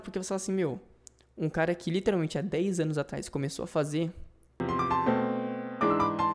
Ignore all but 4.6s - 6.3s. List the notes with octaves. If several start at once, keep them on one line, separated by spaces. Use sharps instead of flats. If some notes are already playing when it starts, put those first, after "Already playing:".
Already playing: E2 C3 F3
C6
D6
A5 C6
B2 A3 C4
G#2 E3 G#3 D4 D6
E6
B5 D6
A5 C6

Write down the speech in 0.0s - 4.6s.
porque você fala assim, meu, um cara que literalmente há 10 anos atrás começou a fazer,